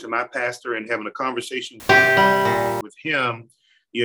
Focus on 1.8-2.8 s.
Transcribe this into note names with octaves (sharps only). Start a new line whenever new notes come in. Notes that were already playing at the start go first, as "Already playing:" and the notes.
C3 G4
G3
A#2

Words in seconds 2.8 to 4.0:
with him, you